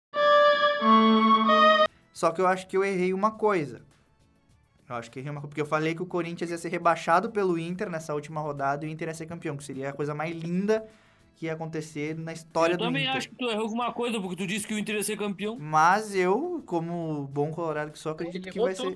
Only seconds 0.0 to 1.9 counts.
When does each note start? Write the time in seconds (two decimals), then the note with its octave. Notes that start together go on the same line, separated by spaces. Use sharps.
0.16 D5 G#6
0.82 A3 C#6
1.46 D#5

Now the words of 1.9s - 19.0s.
só que eu acho que eu errei uma coisa. Eu acho que errei uma coisa, porque eu falei que o Corinthians ia ser rebaixado pelo Inter nessa última rodada e o Inter ia ser campeão, que seria a coisa mais linda que ia acontecer na história Eu do também Inter. acho que tu errou alguma coisa, porque tu disse que o Inter ia ser campeão. Mas eu, como bom colorado que sou, acredito que vai errou ser.